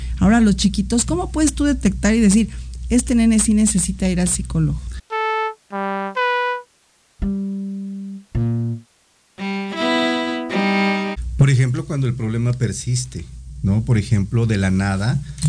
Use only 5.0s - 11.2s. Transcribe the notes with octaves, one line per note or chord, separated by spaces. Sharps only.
A4
G3
B4
G3
A#2
G3
B3 E4
G3 D#4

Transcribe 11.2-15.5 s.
Por ejemplo, cuando el problema persiste, ¿no? Por ejemplo, de la nada,